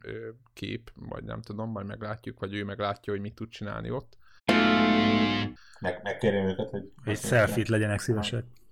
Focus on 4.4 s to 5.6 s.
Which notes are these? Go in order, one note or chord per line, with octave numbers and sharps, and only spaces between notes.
B1 G#2 A3 F4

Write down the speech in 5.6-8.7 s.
Meg, megkérjem őket, hogy... Egy selfie legyenek szívesek.